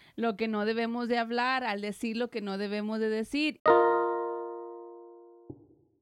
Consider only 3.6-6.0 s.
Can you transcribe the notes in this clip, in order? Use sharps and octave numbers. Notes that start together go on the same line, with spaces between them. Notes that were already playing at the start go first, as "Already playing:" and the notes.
F4 A#4 D#5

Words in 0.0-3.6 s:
lo que no debemos de hablar, al decir lo que no debemos de decir.